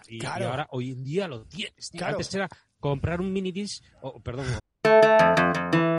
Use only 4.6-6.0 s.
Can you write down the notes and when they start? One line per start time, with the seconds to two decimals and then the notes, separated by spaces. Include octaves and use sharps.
4.85 A3
5.02 A3
5.19 F2
5.37 F2
5.54 F2
5.73 E3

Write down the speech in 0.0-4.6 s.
Y, ahora, hoy en día lo tienes. tío. Claro. Antes era comprar un mini disc, o perdón,